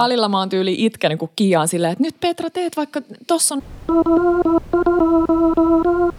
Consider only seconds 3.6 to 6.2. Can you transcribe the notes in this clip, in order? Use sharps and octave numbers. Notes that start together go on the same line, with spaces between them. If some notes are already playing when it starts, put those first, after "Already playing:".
E4
E4
F4
E4
F4
F4
E4
E4
E4
F4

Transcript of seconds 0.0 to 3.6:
välillä mä oon tyyli itkenyt kun Kiaan silleen, että nyt Petra teet vaikka, tossa on